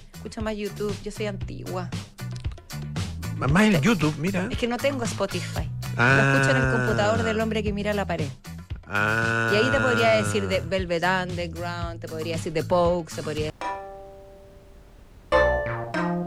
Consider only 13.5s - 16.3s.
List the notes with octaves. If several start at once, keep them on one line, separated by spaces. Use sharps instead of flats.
G3
B1 A4 C5 D5
A#2
F3 D#4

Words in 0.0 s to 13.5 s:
Escucho más YouTube, yo soy antigua. Más el YouTube, mira. Es que no tengo Spotify. Ah. Lo escucho en el computador del hombre que mira la pared. Ah. Y ahí te podría decir de Velvet Underground, te podría decir de Pokes, te podría